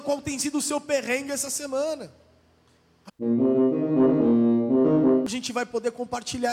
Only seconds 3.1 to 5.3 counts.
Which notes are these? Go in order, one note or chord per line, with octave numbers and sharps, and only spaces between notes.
A#2
C3
C3
D#3
D#3
C3
D#3
A#2
C3
D#3
C3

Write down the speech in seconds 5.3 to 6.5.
gente vai poder compartilhar